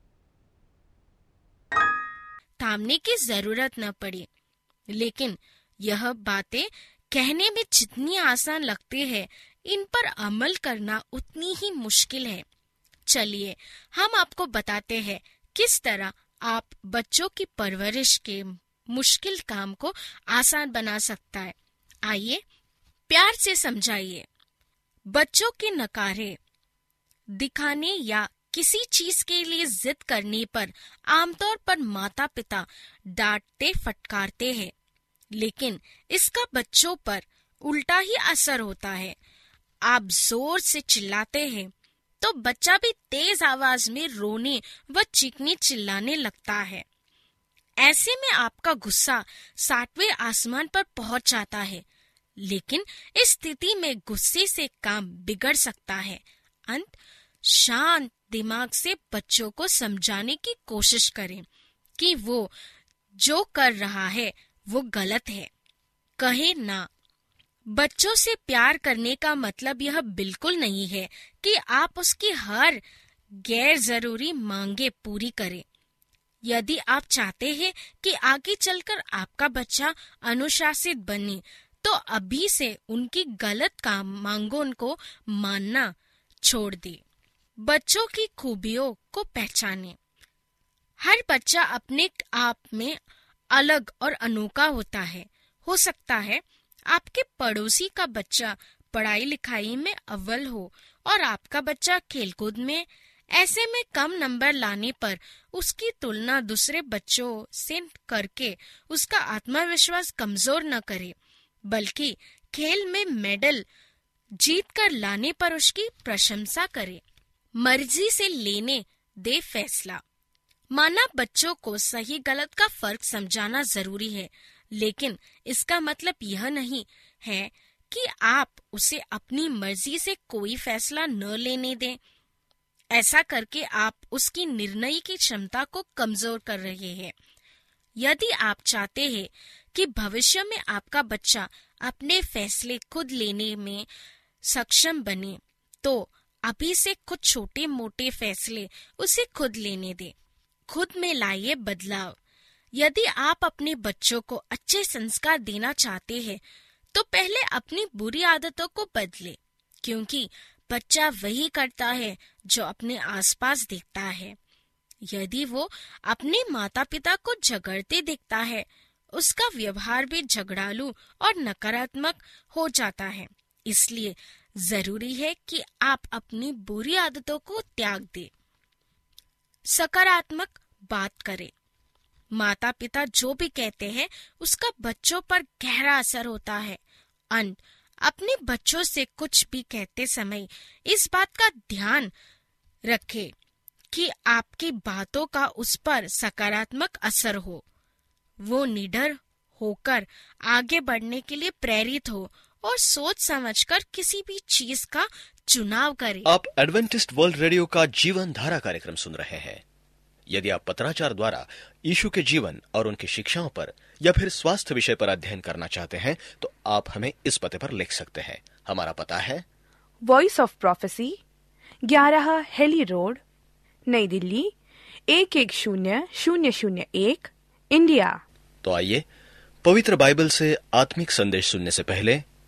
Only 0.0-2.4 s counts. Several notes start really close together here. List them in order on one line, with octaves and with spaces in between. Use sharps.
A#6 D#6 G#6